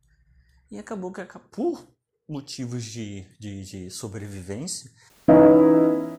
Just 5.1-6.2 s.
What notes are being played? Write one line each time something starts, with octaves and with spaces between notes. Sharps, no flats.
E3 B3 C#4 D#4 E4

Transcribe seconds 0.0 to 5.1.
E acabou que, por motivos de, de, de sobrevivência,